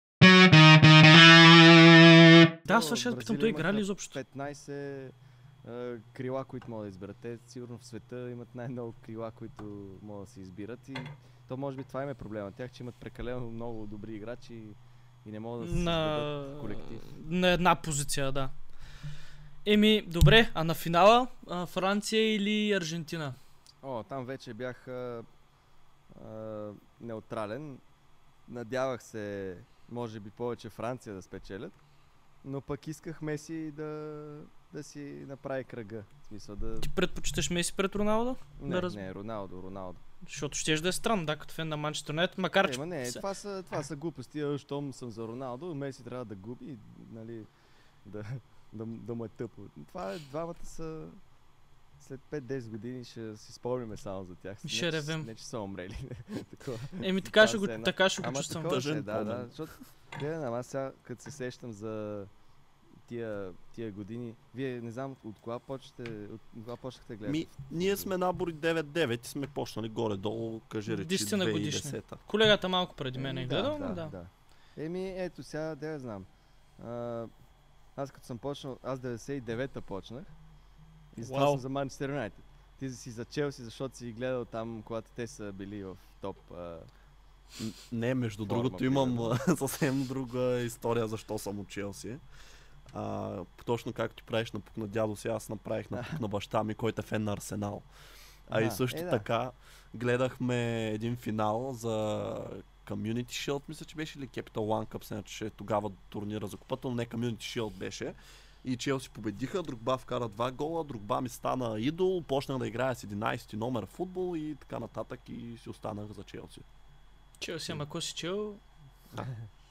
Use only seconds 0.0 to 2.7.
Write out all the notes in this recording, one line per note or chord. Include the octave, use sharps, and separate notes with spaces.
F#3
D#3
D#3
D#3
E3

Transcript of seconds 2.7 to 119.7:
Да, свърши, питам, той игра ли имаха изобщо? 15 а, крила, които могат да изберат. Те сигурно в света имат най-много крила, които могат да се избират и то може би това им е проблема. Тях, че имат прекалено много добри играчи и не могат да се На... колектив. на една позиция, да. Еми, добре, а на финала а, Франция или Аржентина? О, там вече бях а, а, неутрален. Надявах се, може би повече Франция да спечелят, но пък исках Меси да, да си направи кръга. В смисъл да... Ти предпочиташ Меси пред Роналдо? Не, да раз- не, Роналдо, Роналдо. Защото щеш да е странно, да, като фен на Манчестър Юнайтед, макар Е, че... не, това са, това са глупости. А, Щом съм за Роналдо, Меси трябва да губи, нали, да, да, да му е тъпо. Това е, двамата са... След 5-10 години ще си спомняме само за тях. Ще не, ревем. Не, че са умрели. Еми така ще го, е така ще го чувствам. Тъжен ще е, да, да. Защото, знам, аз сега, като се сещам за тия, тия години, вие не знам от кога почнете, от кога почнахте да гледате? Ми, ние сме набори 9-9 и сме почнали горе-долу, кажи речи Десетина годишни. 2010. Колегата малко преди мен е гледал, да, да, да. да. Еми, ето сега, да я знам. А, аз като съм почнал, аз 99-та почнах и затова Вау. съм за Манчестър Юнайтед. Ти си за Челси, защото си гледал там, когато те са били в топ. А... Не, между Форма, другото имам съвсем друга история защо съм от Челси. А, точно както ти правиш напук на дядо си, аз направих напук на баща ми, който е фен на Арсенал. А и Да, също е, да. така гледахме един финал за Community Shield, мисля, че беше или Capital One Cup, се наричаше тогава турнира за купата, но не Community Shield беше. И Челси победиха, Другба вкара два гола, Другба ми стана идол, почнах да играя с 11 номер в футбол и така нататък и си останах за Челси. Чел си, ама ако си чел, Да,